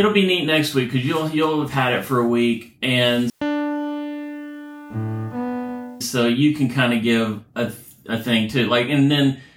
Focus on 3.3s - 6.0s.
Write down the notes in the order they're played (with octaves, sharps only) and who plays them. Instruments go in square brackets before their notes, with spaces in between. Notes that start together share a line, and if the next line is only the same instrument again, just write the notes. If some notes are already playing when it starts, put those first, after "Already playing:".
[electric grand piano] D4
[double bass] A2
B3